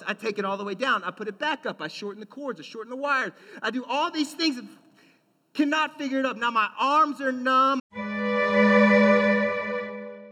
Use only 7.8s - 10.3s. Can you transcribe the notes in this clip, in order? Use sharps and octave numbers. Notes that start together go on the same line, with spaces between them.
G#3 B4 D5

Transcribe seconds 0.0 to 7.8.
I take it all the way down. I put it back up. I shorten the cords. I shorten the wires. I do all these things cannot figure it up. Now my arms are numb.